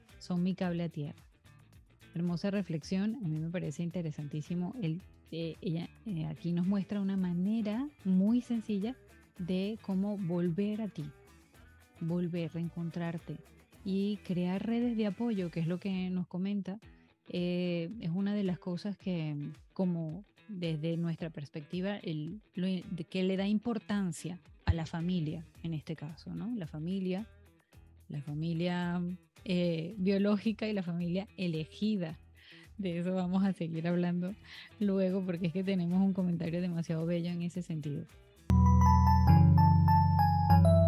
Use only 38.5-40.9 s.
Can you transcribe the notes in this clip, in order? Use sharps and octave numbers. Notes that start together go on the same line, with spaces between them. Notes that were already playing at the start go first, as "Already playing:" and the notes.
Already playing: E2 B2 F#3 B5
B5
B5
A5
A5
F#2 C#3 E3 G#5
A5
A5
G#5
F#2 E3 G#5
E5